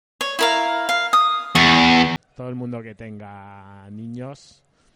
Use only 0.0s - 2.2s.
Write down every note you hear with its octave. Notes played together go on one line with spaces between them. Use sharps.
C#5
E4 A#4 F5
F5
D#6
E2 C#6